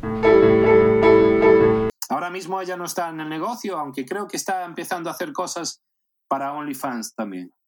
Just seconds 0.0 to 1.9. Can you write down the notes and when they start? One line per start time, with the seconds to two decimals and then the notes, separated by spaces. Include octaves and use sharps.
0.03 A2
0.23 G3 E4 A4
0.42 A2
0.62 G3 E4 A4
0.81 A2
1.01 G3 E4 A4
1.21 A2
1.41 G3 E4 A4
1.60 A2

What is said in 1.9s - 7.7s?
ahora mismo ella no está en el negocio, aunque creo que está empezando a hacer cosas para OnlyFans también.